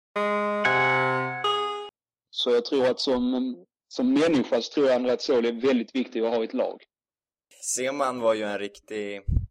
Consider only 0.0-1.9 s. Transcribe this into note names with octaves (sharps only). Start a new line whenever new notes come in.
G#3
C3 F#5 G#5
G#4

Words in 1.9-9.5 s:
Så jag tror att som, som människa så tror jag Andrea Zoli är väldigt viktig att ha i ett lag. Seman var ju en riktig...